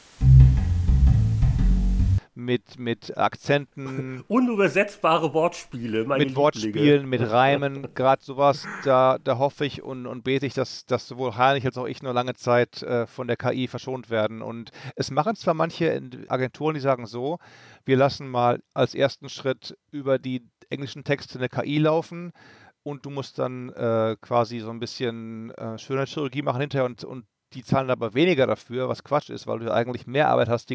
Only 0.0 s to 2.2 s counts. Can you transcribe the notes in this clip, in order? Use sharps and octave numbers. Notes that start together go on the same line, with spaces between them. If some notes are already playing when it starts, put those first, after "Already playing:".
C2
D3
F2
C#2
A1
D3
F#1
G2